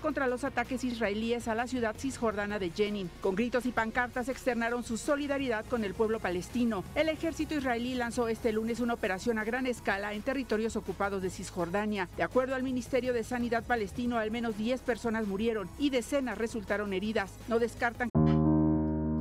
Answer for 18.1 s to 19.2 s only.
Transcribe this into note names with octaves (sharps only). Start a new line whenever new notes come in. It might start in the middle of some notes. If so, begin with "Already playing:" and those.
D#2
D#4
D#3
A#3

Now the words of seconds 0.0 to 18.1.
contra los ataques israelíes a la ciudad cisjordana de Jenin. Con gritos y pancartas externaron su solidaridad con el pueblo palestino. El ejército israelí lanzó este lunes una operación a gran escala en territorios ocupados de Cisjordania. De acuerdo al Ministerio de Sanidad palestino, al menos 10 personas murieron y decenas resultaron heridas. No descartan